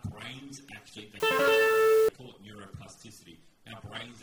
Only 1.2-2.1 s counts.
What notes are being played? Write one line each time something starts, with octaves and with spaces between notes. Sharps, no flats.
A4
C4
C#4
A4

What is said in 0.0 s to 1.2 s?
brains actually, they